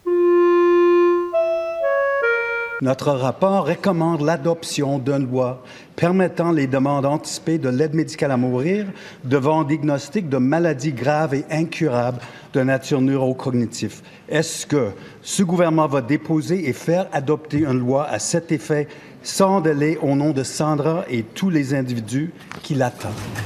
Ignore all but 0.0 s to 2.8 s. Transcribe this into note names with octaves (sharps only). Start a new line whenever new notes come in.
F4
E5
C#5
A#4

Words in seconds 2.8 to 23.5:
Notre rapport recommande l'adoption d'une loi permettant les demandes anticipées de l'aide médicale à mourir devant diagnostic de maladies graves et incurables de nature neurocognitive. Est-ce que ce gouvernement va déposer et faire adopter une loi à cet effet sans délai au nom de Sandra et tous les individus qui l'attendent?